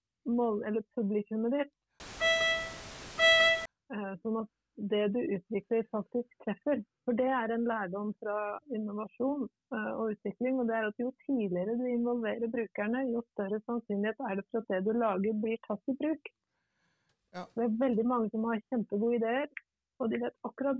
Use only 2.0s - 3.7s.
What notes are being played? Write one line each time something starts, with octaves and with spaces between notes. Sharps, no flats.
E5
E5